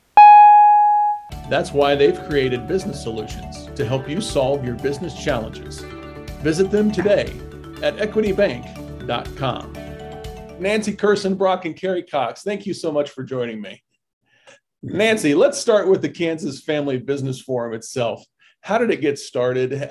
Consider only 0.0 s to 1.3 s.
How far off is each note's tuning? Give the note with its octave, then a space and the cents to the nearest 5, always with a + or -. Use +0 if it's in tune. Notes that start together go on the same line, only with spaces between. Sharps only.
G#5 +5